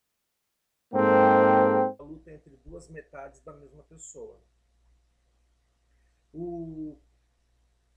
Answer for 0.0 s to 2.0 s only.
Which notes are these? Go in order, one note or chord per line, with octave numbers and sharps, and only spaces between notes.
G#2 G#3 A#3 C4 A4 G5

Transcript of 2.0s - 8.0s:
luta entre duas metades da mesma pessoa. O,